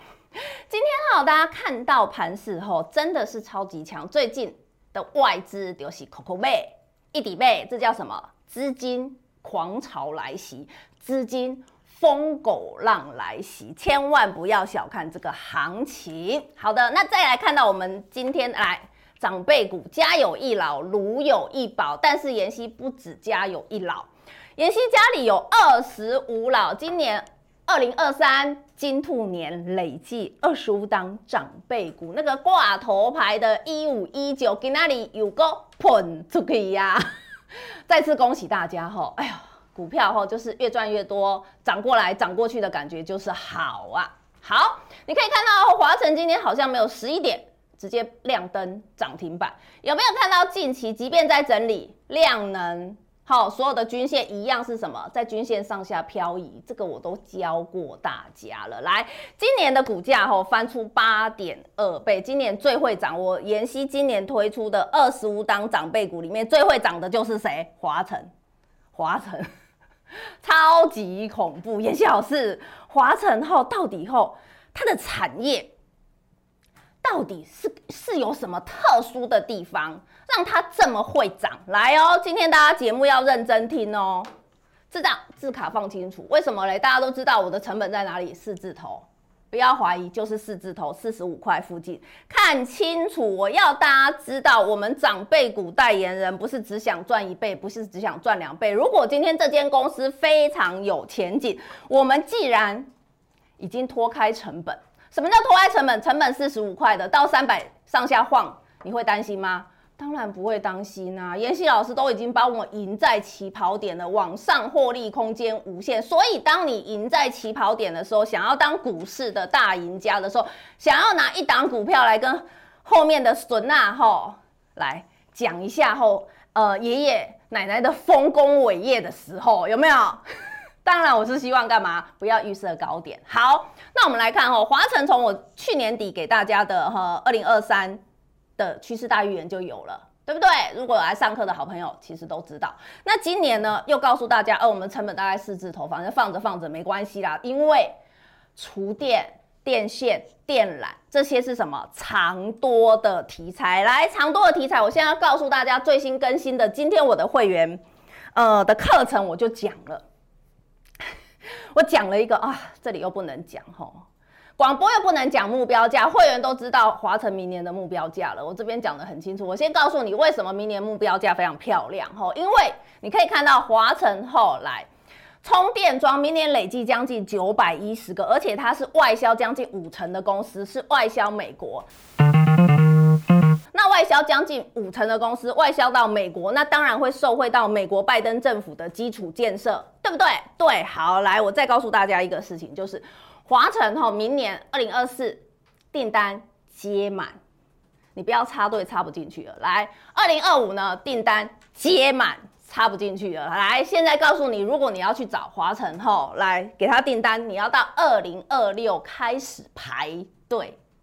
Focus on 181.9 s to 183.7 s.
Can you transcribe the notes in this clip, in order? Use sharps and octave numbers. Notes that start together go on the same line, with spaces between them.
D3
D#3
D#3
F3
D3
D#3
F3
D#3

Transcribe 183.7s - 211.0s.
那外销将近五成的公司外销到美国，那当然会受惠到美国拜登政府的基础建设，对不对？对，好，来，我再告诉大家一个事情，就是。华晨哈，明年二零二四订单接满，你不要插队插不进去了。来，二零二五呢，订单接满，插不进去了。来，现在告诉你，如果你要去找华晨后，来给他订单，你要到二零二六开始排队，